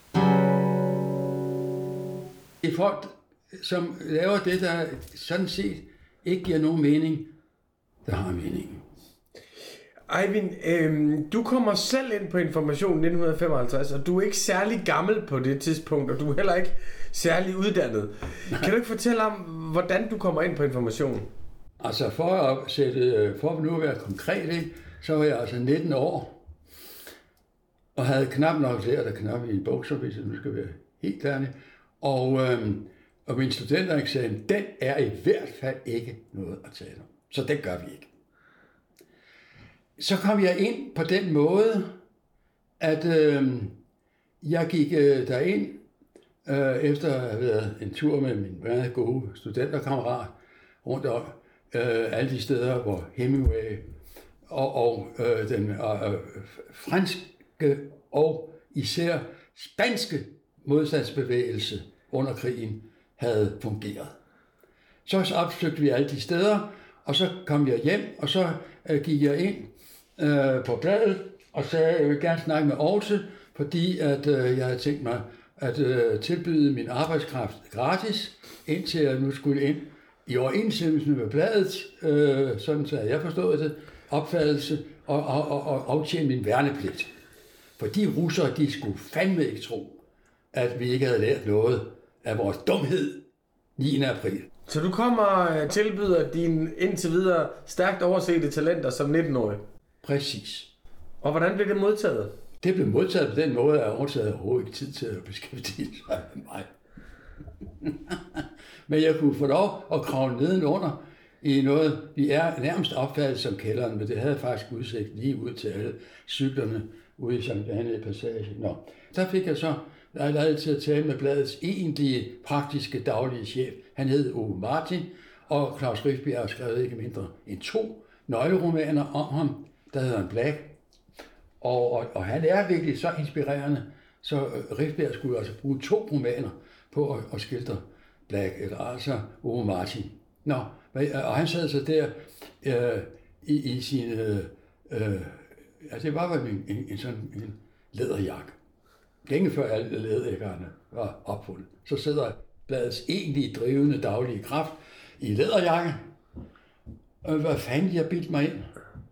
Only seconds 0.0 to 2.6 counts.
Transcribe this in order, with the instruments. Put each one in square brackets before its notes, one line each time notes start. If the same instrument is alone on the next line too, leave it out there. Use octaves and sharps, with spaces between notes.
[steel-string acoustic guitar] C#3 F#3 G3 C#4 F#4 B4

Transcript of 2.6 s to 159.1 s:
er folk, som laver det, der sådan set ikke giver nogen mening, der har mening. Eivind, øh, du kommer selv ind på Information 1955, og du er ikke særlig gammel på det tidspunkt, og du er heller ikke særlig uddannet. Nej. Kan du ikke fortælle om, hvordan du kommer ind på Information? Altså for at sætte, øh, for at nu at være konkret, ikke, så var jeg altså 19 år, og havde knap nok lært at knap i en bukser, hvis jeg nu skal være helt ærlig. Og, øhm, og min studentereksamen, den er i hvert fald ikke noget at tale om. Så det gør vi ikke. Så kom jeg ind på den måde, at øh, jeg gik øh, derind øh, efter at have været en tur med min meget gode studenterkammerat rundt om øh, alle de steder, hvor Hemingway og, og øh, den øh, øh franske og især spanske modstandsbevægelse under krigen havde fungeret. Så opsøgte vi alle de steder, og så kom jeg hjem, og så øh, gik jeg ind øh, på bladet og sagde, at jeg vil gerne snakke med Aarhus, fordi at øh, jeg havde tænkt mig at øh, tilbyde min arbejdskraft gratis, indtil jeg nu skulle ind i overensstemmelse med bladet, øh, sådan så jeg forstået det, opfattelse og, og, og, og aftjene min værnepligt. For de russere, de skulle fandme ikke tro, at vi ikke havde lært noget af vores dumhed 9. april. Så du kommer og tilbyder dine indtil videre stærkt oversete talenter som 19-årig? Præcis. Og hvordan blev det modtaget? Det blev modtaget på den måde, at jeg havde overhovedet ikke tid til at beskæftige sig med mig. Men jeg kunne få lov at kravle nedenunder i noget, vi er nærmest opfattet som kælderen, men det havde faktisk udsigt lige ud til alle cyklerne ude i Sankt Anne Passage. Nå, der fik jeg så lejlighed til at tale med bladets egentlige praktiske daglige chef. Han hed Ove Martin, og Claus Rifbjerg har skrevet ikke mindre end to nøgleromaner om ham, der hedder en Black. Og, og, og han er virkelig så inspirerende, så øh, Rifbjerg skulle altså bruge to romaner på at, at skildre Black, eller altså Ove Martin. Nå, øh, og han sad så der øh, i, i sin, øh, altså det var en, en, en sådan en læderjakke. Længe før alle læderjakkerne var opfundet. Så sidder bladets egentlige drivende daglige kraft i læderjakke. Og hvad fanden jeg bildt mig ind?